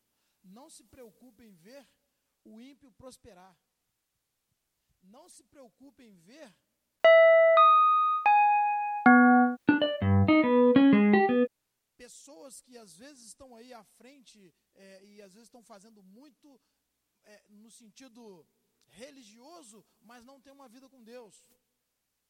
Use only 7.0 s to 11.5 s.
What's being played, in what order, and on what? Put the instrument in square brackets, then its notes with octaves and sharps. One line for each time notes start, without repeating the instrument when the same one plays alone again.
[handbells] E5
D#6
G#5
B3
[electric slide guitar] D4
D5
G2
D#4
B3
C#4
G#3
G4
B3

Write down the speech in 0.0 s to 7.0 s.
não se preocupe em ver o ímpio prosperar, não se preocupe em ver